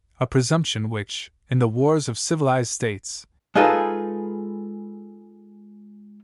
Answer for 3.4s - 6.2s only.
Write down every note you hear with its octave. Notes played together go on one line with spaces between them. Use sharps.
G#3 D#4 F4 G#4 A4 B4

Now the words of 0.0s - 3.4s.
a presumption which, in the wars of civilized states,